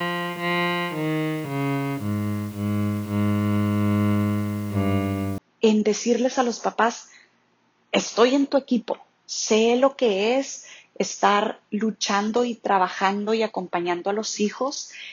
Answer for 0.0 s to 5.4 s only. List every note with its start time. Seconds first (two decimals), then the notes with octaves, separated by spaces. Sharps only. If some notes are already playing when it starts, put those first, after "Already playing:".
Already playing: F3
0.40 F3
0.95 D#3
1.48 C#3
2.02 G#2
2.56 G#2
3.09 G#2
4.72 G2